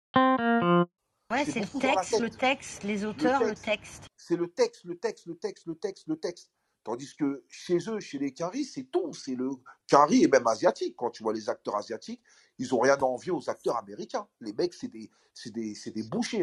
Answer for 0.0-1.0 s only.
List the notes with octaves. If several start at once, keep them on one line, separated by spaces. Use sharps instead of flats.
C4
A#3
F3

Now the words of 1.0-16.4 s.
Ouais, c'est le texte, le texte, les auteurs, le texte. C'est le texte, le texte, le texte, le texte, le texte. Tandis que chez eux, chez les Quinri, c'est tout. C'est le Quinri et même asiatique. Quand tu vois les acteurs asiatiques, ils ont rien à envier aux acteurs américains. Les mecs, c'est des, des, des bouchers.